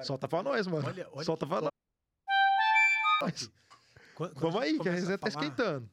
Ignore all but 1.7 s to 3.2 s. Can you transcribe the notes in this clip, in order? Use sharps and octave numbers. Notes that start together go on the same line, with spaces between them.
G5
A5
D7
D#6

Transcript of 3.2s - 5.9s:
nós. Quando- quando Vamos aí, que a resenha tá falar- esquentando.